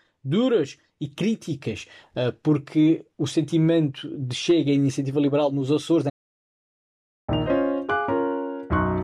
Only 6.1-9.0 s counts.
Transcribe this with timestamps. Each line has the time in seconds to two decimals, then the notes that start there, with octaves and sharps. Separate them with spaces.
7.28 A#1 D#3 F7
7.46 C#4 F4 C5 D#5
7.89 G#4 F5 D6 F#6
8.08 C#4 F4 A#4
8.70 B1 F#2 D#4 C6 C#6 F#6